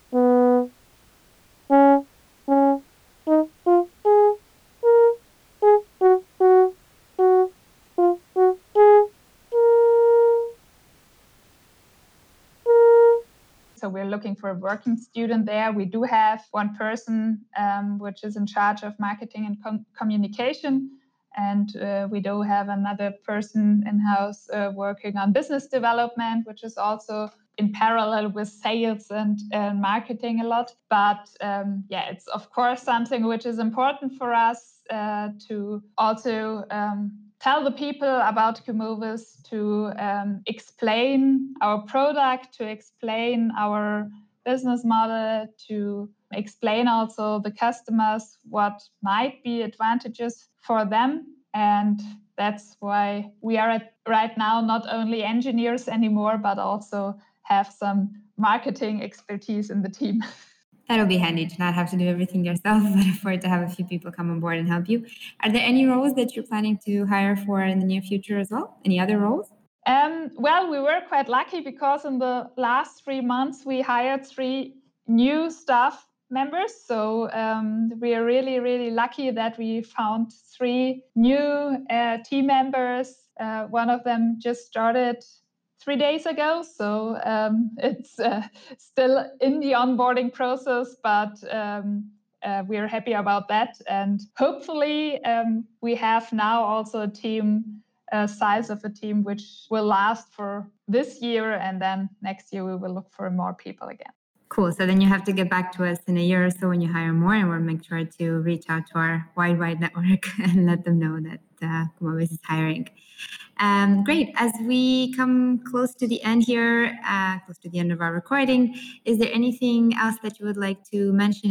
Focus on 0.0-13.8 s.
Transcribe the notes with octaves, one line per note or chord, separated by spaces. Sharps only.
B3
C#4
C#4
D#4
F4
G#4
A#4
G#4
F#4
F#4
F#4
F4
F#4
G#4
A#4
A#4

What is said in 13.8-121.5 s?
So we're looking for a working student there. We do have one person um, which is in charge of marketing and com- communication. And uh, we do have another person in house uh, working on business development, which is also in parallel with sales and marketing a lot. But um, yeah, it's of course something which is important for us uh, to also um, tell the people about Kumovis, to um, explain our product, to explain our business model, to explain also the customers what might be advantages for them. And that's why we are at, right now not only engineers anymore, but also have some marketing expertise in the team. That'll be handy to not have to do everything yourself, but for it to have a few people come on board and help you. Are there any roles that you're planning to hire for in the near future as well? Any other roles? Um, well, we were quite lucky because in the last three months we hired three new staff members. So um, we are really, really lucky that we found three new uh, team members. Uh, one of them just started three days ago, so um, it's uh, still in the onboarding process, but. Um, uh, we are happy about that, and hopefully, um, we have now also a team size of a team which will last for this year and then next year we will look for more people again cool. So then you have to get back to us in a year or so when you hire more and we'll make sure to reach out to our wide wide network and let them know that uh, is hiring. Um, great. As we come close to the end here uh, close to the end of our recording is there anything else that you would like to mention?